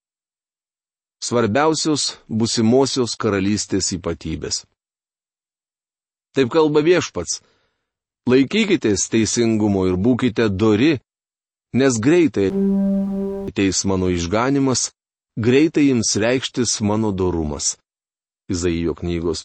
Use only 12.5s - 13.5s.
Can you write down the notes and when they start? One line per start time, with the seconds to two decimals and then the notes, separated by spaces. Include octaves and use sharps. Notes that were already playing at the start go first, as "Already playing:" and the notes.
Already playing: G3
13.07 G3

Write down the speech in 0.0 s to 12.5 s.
Svarbiausios busimosios karalystės ypatybės. Taip kalba viešpats. Laikykitės teisingumo ir būkite dori, nes greitai